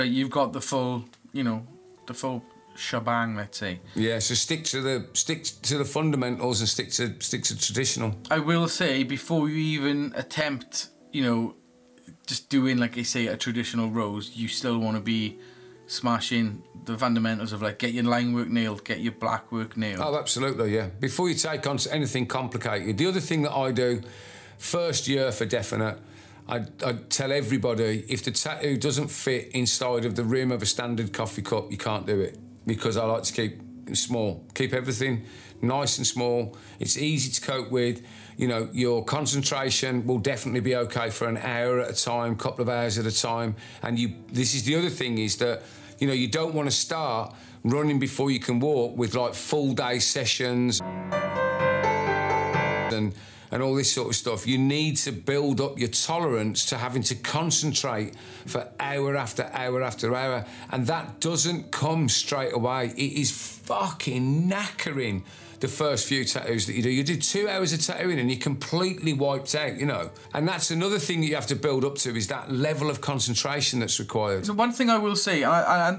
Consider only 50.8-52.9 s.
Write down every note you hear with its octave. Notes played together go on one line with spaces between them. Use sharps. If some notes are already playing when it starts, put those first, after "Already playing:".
Already playing: G1 F#2 E5
G1 D5
C5
G1 C5
A4
G1 G4
A4
G1 A4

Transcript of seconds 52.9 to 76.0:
and and all this sort of stuff. You need to build up your tolerance to having to concentrate for hour after hour after hour. And that doesn't come straight away. It is fucking knackering the first few tattoos that you do. You do two hours of tattooing and you're completely wiped out, you know. And that's another thing that you have to build up to is that level of concentration that's required. So one thing I will say, and, and